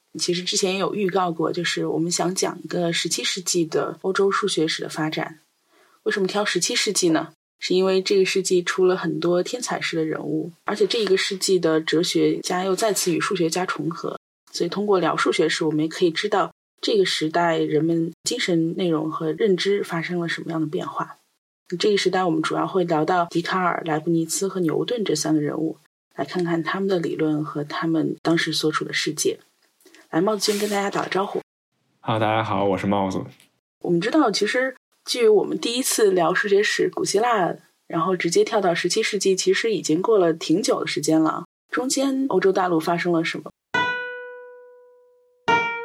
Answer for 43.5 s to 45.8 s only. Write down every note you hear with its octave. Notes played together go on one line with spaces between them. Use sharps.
B4
A#4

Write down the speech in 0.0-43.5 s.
其实之前也有预告过，就是我们想讲一个十七世纪的欧洲数学史的发展。为什么挑十七世纪呢？是因为这个世纪出了很多天才式的人物，而且这一个世纪的哲学家又再次与数学家重合，所以通过聊数学史，我们也可以知道这个时代人们精神内容和认知发生了什么样的变化。这个时代，我们主要会聊到笛卡尔、莱布尼茨和牛顿这三个人物，来看看他们的理论和他们当时所处的世界。来，帽子君跟大家打个招呼。好，大家好，我是帽子。我们知道，其实距我们第一次聊数学史，古希腊，然后直接跳到十七世纪，其实已经过了挺久的时间了。中间欧洲大陆发生了什么？